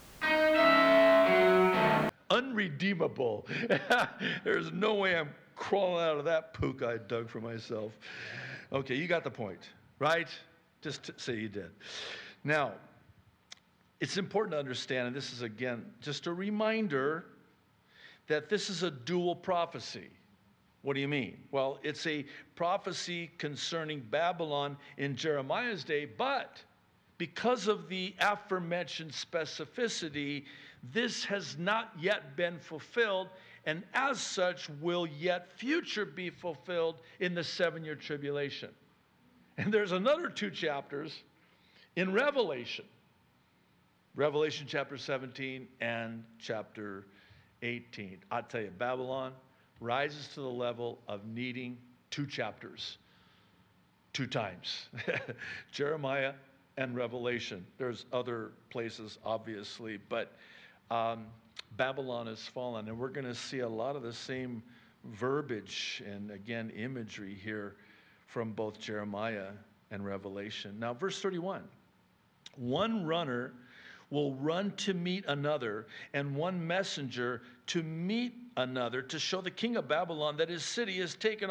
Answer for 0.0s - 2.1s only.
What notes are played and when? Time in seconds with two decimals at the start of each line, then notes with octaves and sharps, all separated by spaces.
0.23 D#4
0.56 C#4 E5
1.26 F#3
1.73 D#3 A3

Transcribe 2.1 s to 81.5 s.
unredeemable. There's no way I'm crawling out of that pook I dug for myself. Okay, you got the point, right? Just say you did. Now, it's important to understand, and this is again just a reminder that this is a dual prophecy. What do you mean? Well, it's a prophecy concerning Babylon in Jeremiah's day, but because of the aforementioned specificity, this has not yet been fulfilled, and as such will yet future be fulfilled in the seven year tribulation. And there's another two chapters in Revelation Revelation chapter 17 and chapter 18. I'll tell you, Babylon rises to the level of needing two chapters, two times Jeremiah and Revelation. There's other places, obviously, but um, Babylon has fallen, and we're going to see a lot of the same verbiage and again imagery here from both Jeremiah and Revelation. Now, verse 31 one runner will run to meet another, and one messenger to meet another to show the king of Babylon that his city is taken